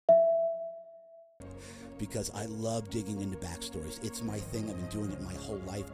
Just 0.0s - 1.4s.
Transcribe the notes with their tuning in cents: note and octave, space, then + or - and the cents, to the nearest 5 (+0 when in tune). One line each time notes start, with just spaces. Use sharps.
E5 +10